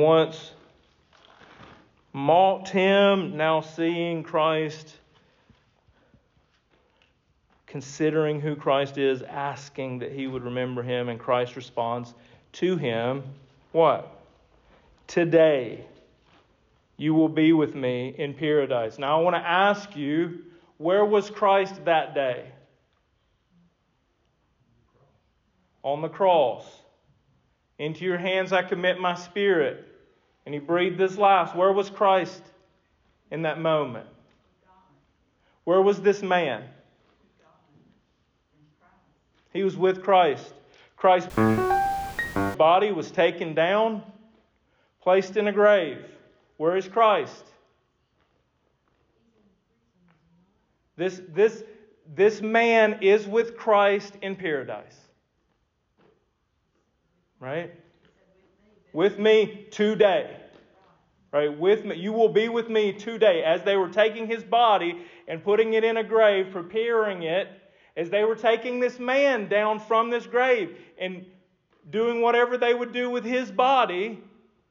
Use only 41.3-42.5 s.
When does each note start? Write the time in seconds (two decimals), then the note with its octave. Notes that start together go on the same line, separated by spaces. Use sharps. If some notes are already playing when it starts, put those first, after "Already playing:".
41.37 A2
41.58 F#4
41.70 G5
42.19 A#6
42.36 G2